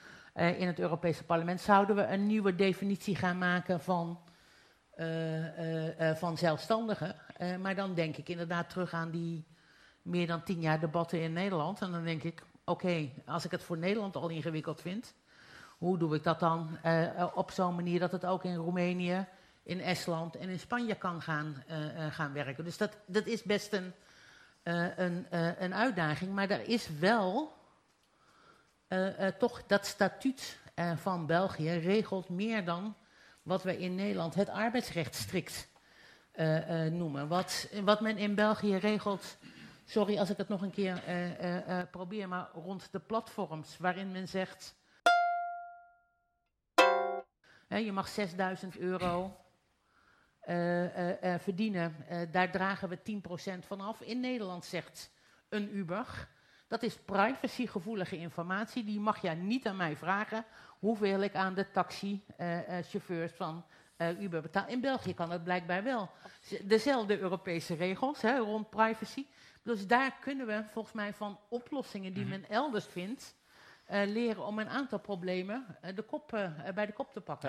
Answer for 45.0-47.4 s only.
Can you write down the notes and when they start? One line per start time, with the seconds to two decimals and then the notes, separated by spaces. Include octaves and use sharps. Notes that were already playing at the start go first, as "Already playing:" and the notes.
45.06 F5
46.78 G3 F#4 C5 F5